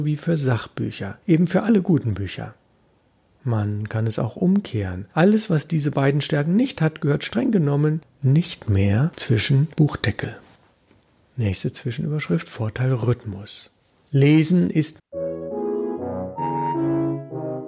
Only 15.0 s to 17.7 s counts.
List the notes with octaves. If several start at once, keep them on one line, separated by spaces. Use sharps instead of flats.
E2 C#5
A3 B3 E4 F4 G#4
F#2 B2
E2 D3 E3 G#5 A#5
C#3 E4
C3 D#3